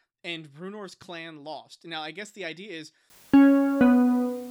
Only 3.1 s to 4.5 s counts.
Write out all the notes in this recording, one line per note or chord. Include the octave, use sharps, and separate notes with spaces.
C#4
B3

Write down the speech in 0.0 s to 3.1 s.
and bruenor's clan lost now i guess the idea is